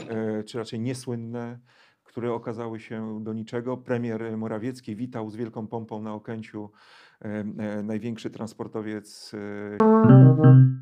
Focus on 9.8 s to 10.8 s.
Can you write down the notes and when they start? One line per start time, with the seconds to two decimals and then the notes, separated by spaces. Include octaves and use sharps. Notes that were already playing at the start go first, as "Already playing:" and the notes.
Already playing: A3
10.04 A#2
10.09 C3 G3
10.22 D#3
10.35 D#3
10.44 C3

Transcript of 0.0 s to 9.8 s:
e, czy raczej niesłynne, które okazały się do niczego. Premier Morawiecki witał z wielką pompą na Okęciu największy transportowiec e,